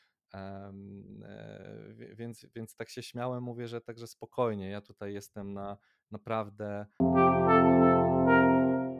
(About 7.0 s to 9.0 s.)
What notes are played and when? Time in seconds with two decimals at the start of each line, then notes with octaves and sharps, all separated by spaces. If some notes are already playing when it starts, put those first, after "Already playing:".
Already playing: F2 C3 F3
7.15 G4
7.47 A4
7.78 A4
8.25 A#4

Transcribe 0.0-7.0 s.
E, więc, więc tak się śmiałem, mówię, że także spokojnie. Ja tutaj jestem na naprawdę